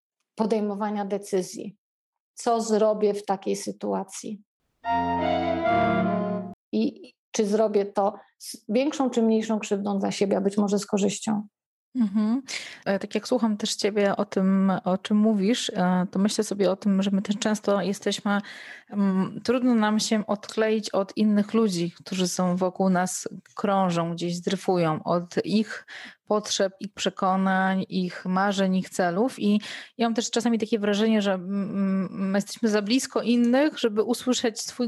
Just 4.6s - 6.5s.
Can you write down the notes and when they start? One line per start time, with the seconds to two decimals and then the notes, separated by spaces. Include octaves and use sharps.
4.85 F2 F5 A#5
5.17 E4 D#5 F5 F#5
5.64 D#2 A2 F#3 A#3 F4 F5
6.04 G#3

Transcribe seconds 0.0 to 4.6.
podejmowania decyzji. Co zrobię w takiej sytuacji?